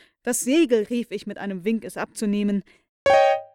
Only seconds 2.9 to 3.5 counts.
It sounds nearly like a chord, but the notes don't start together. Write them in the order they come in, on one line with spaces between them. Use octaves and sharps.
C#5 G5 D#5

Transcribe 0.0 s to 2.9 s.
das Segel, rief ich mit einem Wink, es abzunehmen.